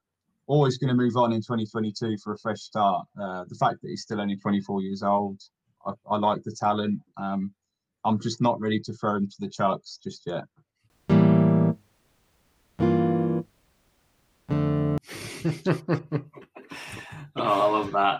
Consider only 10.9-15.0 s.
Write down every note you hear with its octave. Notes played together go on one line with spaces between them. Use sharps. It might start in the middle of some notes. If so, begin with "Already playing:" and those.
A2 E3 G3 A#3
G2 E3 A#3 F4
F2 D3 A3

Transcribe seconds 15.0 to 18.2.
oh, I love that.